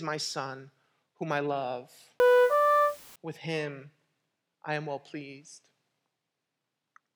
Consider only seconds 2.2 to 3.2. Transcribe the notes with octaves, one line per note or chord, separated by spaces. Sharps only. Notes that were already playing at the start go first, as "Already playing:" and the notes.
Already playing: B4
D5